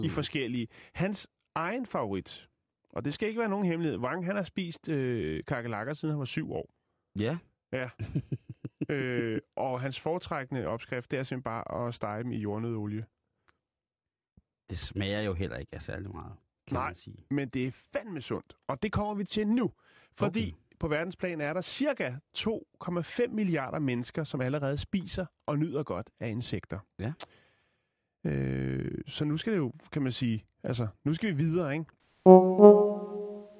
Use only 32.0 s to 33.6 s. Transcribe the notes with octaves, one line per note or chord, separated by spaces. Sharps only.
F#3
G#3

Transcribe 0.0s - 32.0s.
I forskellige. Hans egen favorit, og det skal ikke være nogen hemmelighed, Wang, han har spist øh, kakelakker, siden han var syv år. Ja, Ja. øh, og hans foretrækkende opskrift, det er simpelthen bare at stege dem i jordnøddeolie. det smager jo heller ikke af særlig meget, kan Nej. man sige. Men det er fandme sundt. Og det kommer vi til nu. Fordi Okay. På verdensplan er der cirka 2,5 milliarder mennesker, som allerede spiser og nyder godt af insekter. Ja. Øh, så nu skal det jo, kan man sige, altså, nu skal vi videre, ikke?